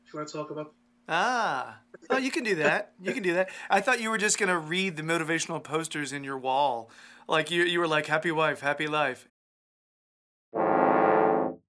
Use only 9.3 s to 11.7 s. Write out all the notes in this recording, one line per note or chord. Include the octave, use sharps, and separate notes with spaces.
G#1 F2 A2